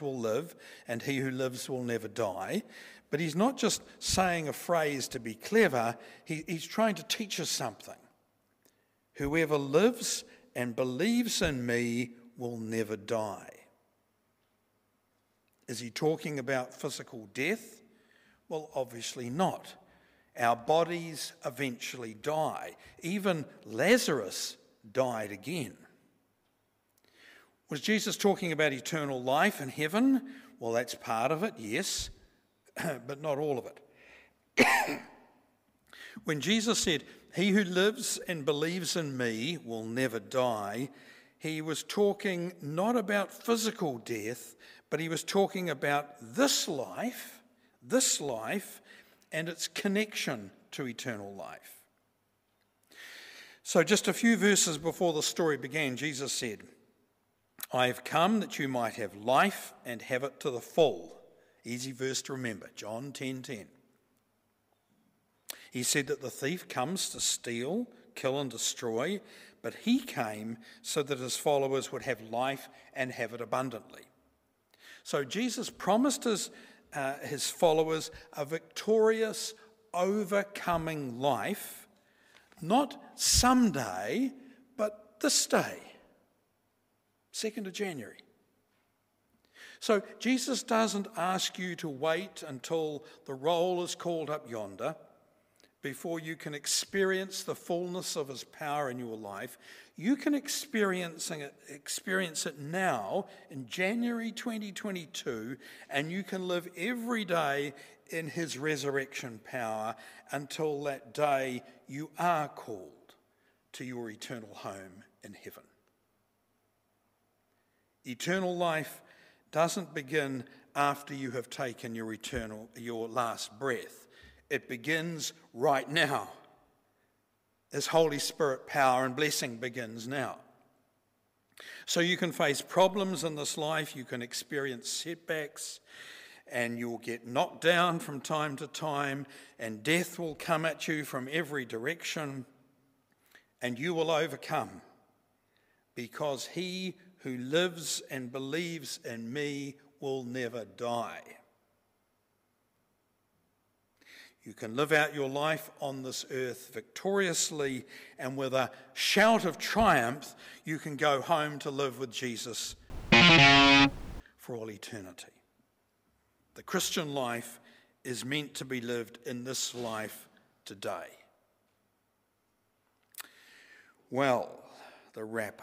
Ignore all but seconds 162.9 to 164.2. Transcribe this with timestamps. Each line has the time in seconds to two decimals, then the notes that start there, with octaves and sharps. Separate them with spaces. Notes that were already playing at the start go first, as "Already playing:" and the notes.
163.13 A#2
163.21 F3
163.29 E3
163.38 C#3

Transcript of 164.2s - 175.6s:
for all eternity. The Christian life is meant to be lived in this life today. Well, the wrap